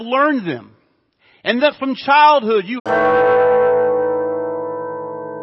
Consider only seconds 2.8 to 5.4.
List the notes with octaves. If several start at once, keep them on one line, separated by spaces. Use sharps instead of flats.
A2 D#3 E3 A3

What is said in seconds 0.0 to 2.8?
learned them, and that from childhood you